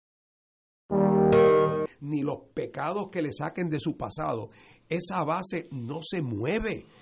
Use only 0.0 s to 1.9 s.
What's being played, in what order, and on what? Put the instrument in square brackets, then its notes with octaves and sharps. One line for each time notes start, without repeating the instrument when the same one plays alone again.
[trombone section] D#2 G3
[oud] D#3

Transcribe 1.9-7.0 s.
ni los pecados que le saquen de su pasado. Esa base no se mueve.